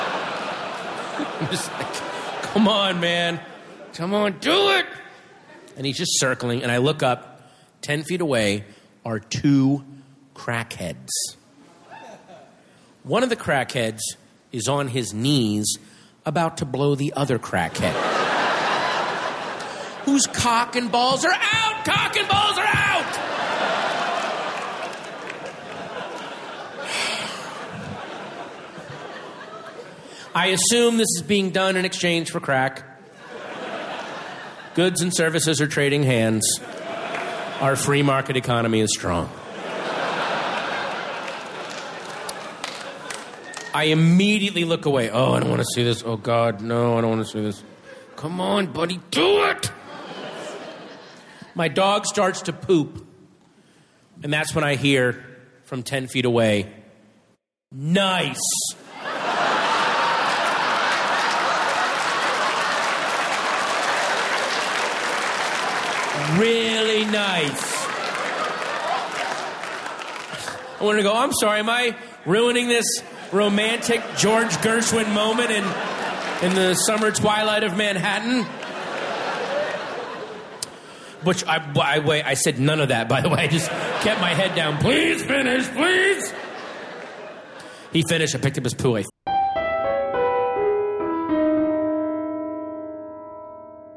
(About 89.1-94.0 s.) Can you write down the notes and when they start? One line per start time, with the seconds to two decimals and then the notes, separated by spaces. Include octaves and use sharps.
89.27 G5
89.56 E5
89.84 C#5
90.14 B4
90.56 G#4
91.00 E4
91.29 D#4
91.57 D#4